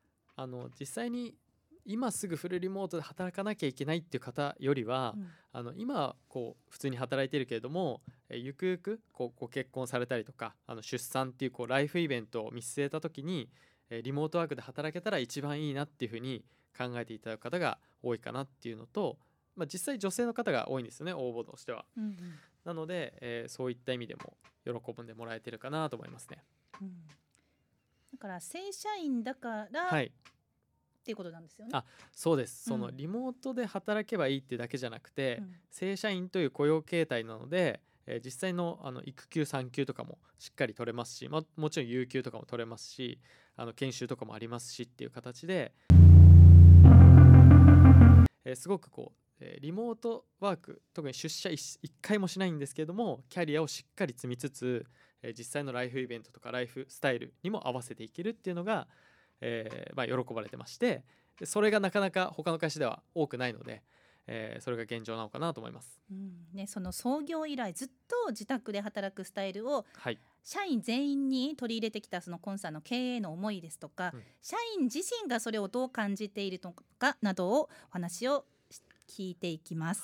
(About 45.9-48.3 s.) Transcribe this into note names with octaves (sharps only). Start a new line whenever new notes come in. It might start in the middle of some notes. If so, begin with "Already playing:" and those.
Already playing: F2 D3
F2 C3
A#3
C4
D4
C4
D4
D4
C4
A#3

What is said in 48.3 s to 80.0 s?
えー、すごくこうえリモートワーク特に出社 1, 1回もしないんですけれどもキャリアをしっかり積みつつ、え実際のライフイベントとかライフスタイルにも合わせていけるっていうのが、えー、まあ、喜ばれてましてでそれがなかなか他の会社では多くないので、えー、それが現状なのかなと思います、うん。ね、その創業以来ずっと自宅で働くスタイルを、はい、社員全員に取り入れてきたそのコンサーの経営の思いですとか、うん、社員自身がそれをどう感じているのかなどをお話を聞いていきます。